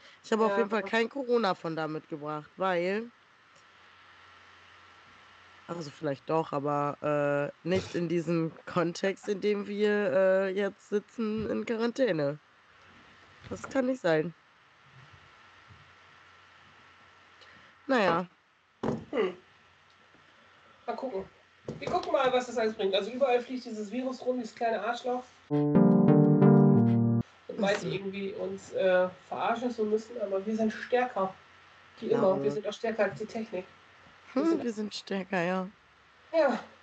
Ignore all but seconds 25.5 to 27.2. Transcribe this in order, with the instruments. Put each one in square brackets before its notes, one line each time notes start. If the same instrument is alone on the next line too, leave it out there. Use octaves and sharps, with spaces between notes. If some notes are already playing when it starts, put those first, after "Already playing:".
Already playing: [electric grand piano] D3
[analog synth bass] F3 [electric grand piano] G3 A#3
[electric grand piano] D3 [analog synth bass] D#3
[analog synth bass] D3 [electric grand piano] G3 A#3
[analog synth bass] A#2 [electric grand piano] A#3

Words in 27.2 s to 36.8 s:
und meint irgendwie uns äh, verarschen zu müssen, aber wir sind stärker. Wie immer. Ja. Wir sind auch stärker als die Technik. Wir, hm, sind, wir sind stärker, ja. Ja,